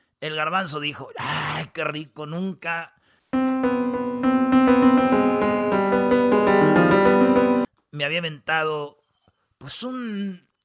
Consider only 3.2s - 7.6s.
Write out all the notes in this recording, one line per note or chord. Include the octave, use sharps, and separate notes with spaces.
C4
B3
B3
C4
C4
B3
C4
C4
G#3
G#3
G3
B3
B3
G#3
G3
D#3
F3
G3
B3
C4
B3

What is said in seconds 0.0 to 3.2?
el garbanzo dijo, ay, qué rico, nunca